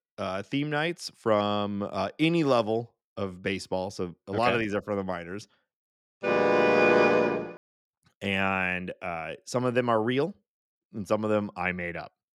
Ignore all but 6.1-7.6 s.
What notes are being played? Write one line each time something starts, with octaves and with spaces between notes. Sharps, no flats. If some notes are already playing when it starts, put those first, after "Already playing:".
D2 A#2 F3 G3 G#3 B4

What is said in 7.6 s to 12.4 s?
And uh, some of them are real and some of them I made up.